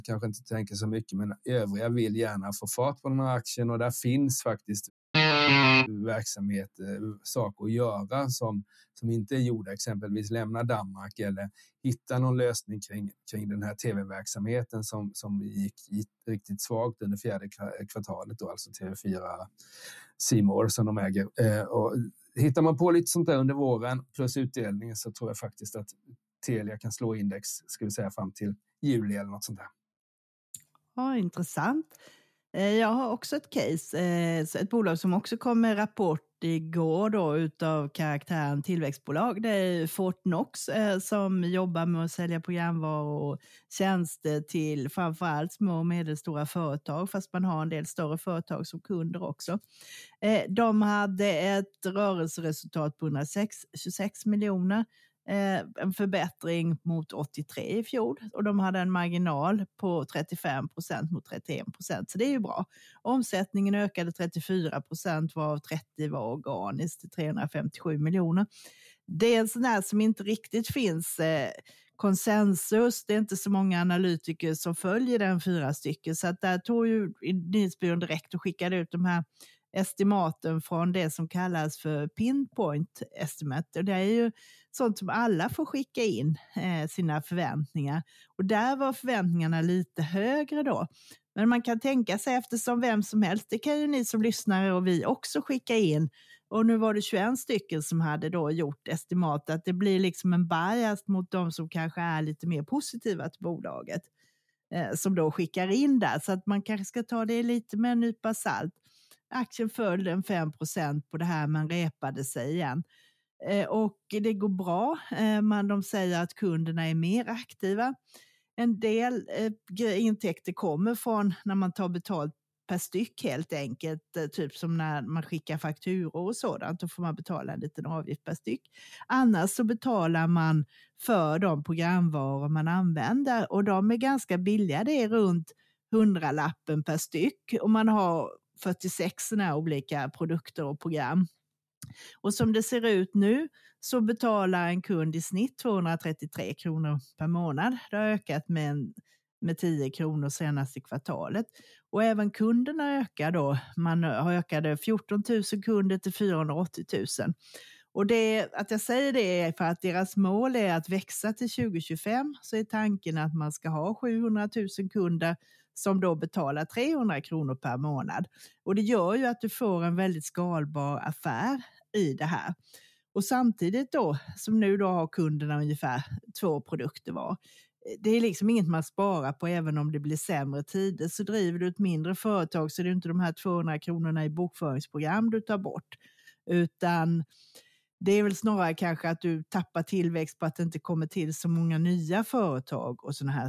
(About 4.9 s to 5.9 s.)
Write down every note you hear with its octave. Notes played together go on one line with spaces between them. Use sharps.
D#3
D3
C#3
C3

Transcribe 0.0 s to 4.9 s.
kanske inte tänker så mycket, men övriga vill gärna få fart på den här aktien och där finns faktiskt